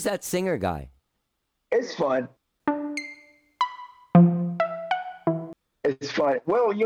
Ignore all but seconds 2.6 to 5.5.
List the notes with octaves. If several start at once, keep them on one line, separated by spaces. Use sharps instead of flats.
D4
C7
B5
F3
E5
F#5
E3